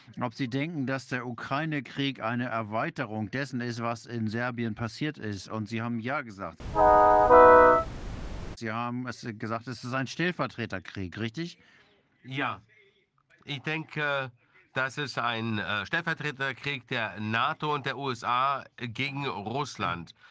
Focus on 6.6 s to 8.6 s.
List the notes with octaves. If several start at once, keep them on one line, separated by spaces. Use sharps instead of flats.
D#4 G#4 B4 D#5 F#5
B3 D#4 F#4 B4 E5